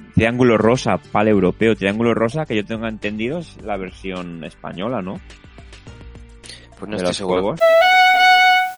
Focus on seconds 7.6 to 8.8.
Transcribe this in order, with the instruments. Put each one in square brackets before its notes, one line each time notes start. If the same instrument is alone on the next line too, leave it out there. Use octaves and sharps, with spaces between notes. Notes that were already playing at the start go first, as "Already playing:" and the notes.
Already playing: [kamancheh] E5
F#5
F#5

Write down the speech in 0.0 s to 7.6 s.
Triángulo rosa, PAL europeo. Triángulo rosa, que yo tengo entendido, es la versión española, ¿no? Pues no De estoy los seguro, juegos.